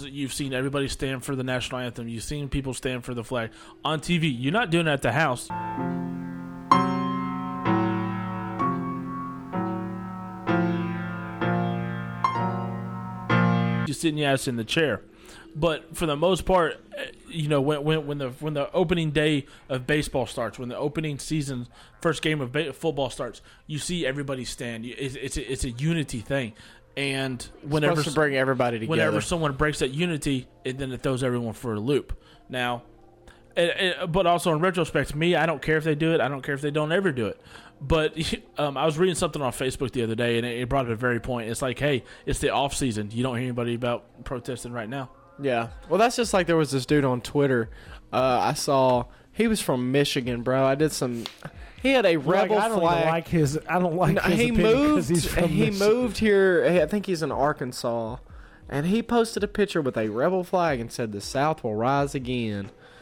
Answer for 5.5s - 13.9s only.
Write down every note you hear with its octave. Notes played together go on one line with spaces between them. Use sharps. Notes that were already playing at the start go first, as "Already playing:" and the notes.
Already playing: A2 F3 A5
C3 F3
C3 F#3 C6
A2 F#3
C3 F3 C#6
A2 F#3
A2 F3
A#2 F3
C6
A#2 F#3 A#5
A#2 F3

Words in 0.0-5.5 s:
You've seen everybody stand for the national anthem. You've seen people stand for the flag on TV. You're not doing it at the house.